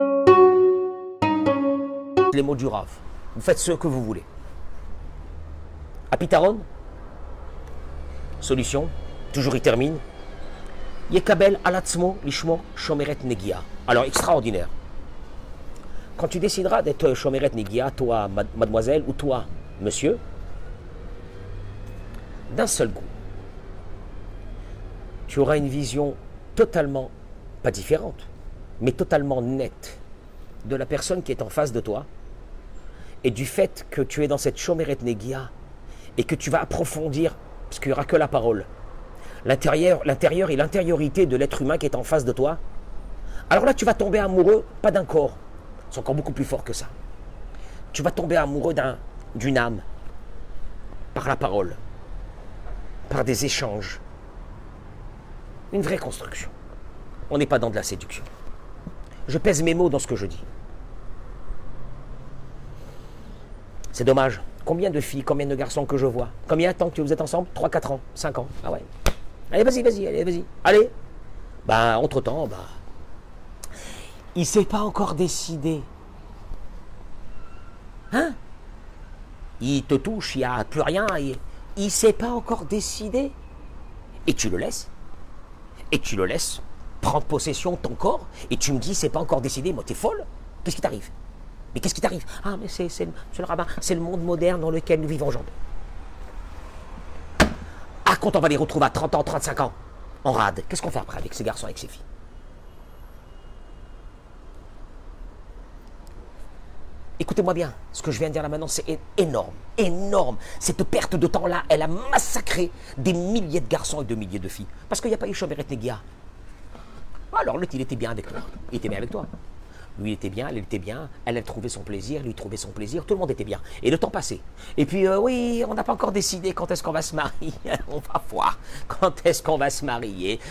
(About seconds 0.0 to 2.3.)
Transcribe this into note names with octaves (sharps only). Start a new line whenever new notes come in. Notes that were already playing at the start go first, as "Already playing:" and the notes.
Already playing: C#4
F#4
D#4
C#4
F#4